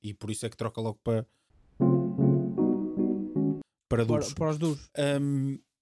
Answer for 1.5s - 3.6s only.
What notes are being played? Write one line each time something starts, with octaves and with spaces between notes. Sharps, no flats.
C#3 F#3 A3 C4 F4
C#3 F#3 A3 C4 F4
G3 B3 D#4 F#4
G3 B3 D#4 F#4
D#3 G#3 C#4 F#4